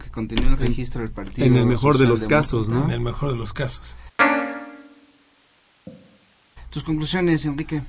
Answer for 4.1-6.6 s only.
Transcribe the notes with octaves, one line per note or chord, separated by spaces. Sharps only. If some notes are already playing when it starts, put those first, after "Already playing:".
A#3 C#4 D4